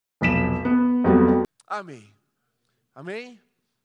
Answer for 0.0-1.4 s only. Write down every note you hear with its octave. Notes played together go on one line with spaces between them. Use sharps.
F1 B1 B6 E7
B3
F2 F#3 G3 A3 B3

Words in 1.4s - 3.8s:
Amém. Amém?